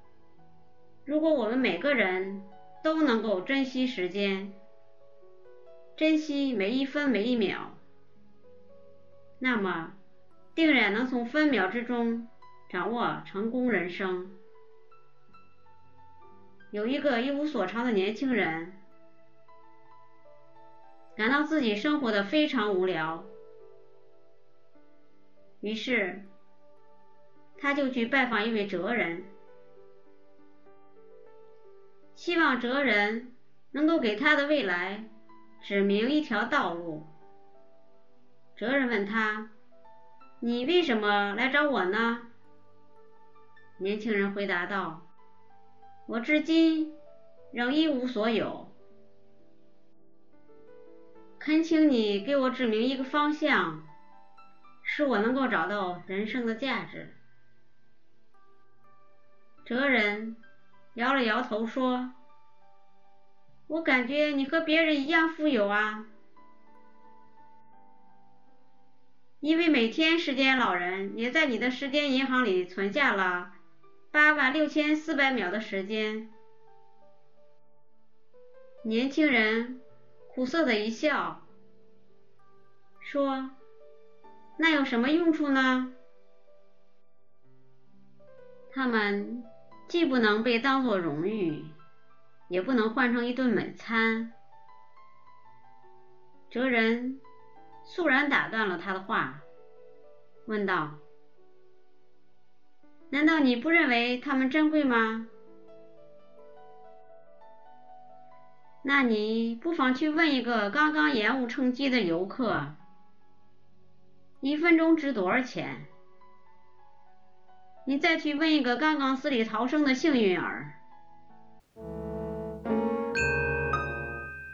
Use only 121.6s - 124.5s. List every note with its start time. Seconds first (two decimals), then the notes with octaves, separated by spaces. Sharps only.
121.78 C#2 E3 A3
122.65 A3 A#3 C#4 A#4
123.15 D2 C#3 G6 D#7 E7
123.73 A#2 D#6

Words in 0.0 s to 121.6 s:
如果我们每个人都能够珍惜时间，珍惜每一分每一秒，那么定然能从分秒之中掌握成功人生。有一个一无所长的年轻人，感到自己生活的非常无聊，于是他就去拜访一位哲人，希望哲人能够给他的未来指明一条道路。哲人问他：“你为什么来找我呢？”年轻人回答道。我至今仍一无所有，恳请你给我指明一个方向，使我能够找到人生的价值。哲人摇了摇头说：“我感觉你和别人一样富有啊，因为每天时间老人也在你的时间银行里存下了。”八万六千四百秒的时间，年轻人苦涩的一笑，说：“那有什么用处呢？他们既不能被当作荣誉，也不能换成一顿美餐。”哲人肃然打断了他的话，问道。难道你不认为它们珍贵吗？那你不妨去问一个刚刚延误乘机的游客：一分钟值多少钱？你再去问一个刚刚死里逃生的幸运儿：